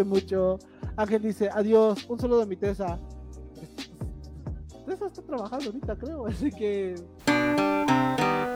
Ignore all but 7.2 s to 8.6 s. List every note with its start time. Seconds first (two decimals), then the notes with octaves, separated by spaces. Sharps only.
7.27 B2 D4
7.58 G3
7.88 C3 C4
8.18 D#3 G3 B3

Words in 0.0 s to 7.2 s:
mucho. Ángel dice: Adiós, un saludo de mi Tessa. Tessa está trabajando ahorita, creo, así que